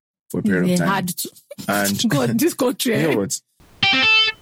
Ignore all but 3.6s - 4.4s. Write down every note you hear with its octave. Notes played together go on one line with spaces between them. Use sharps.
G4
C4
A4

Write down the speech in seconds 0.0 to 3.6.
for a period they of time, had to. and God, this country. you eh? know what?